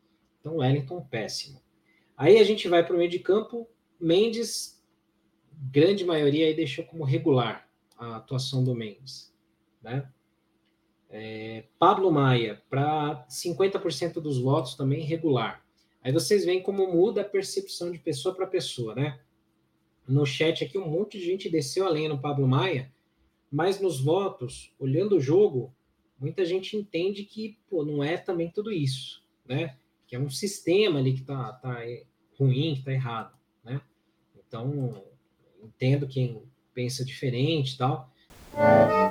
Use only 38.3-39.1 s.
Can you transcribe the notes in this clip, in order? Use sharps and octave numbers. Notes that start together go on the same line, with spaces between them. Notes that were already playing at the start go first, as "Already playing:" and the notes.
E2 A2 C#3 D4
G2 A4 D#5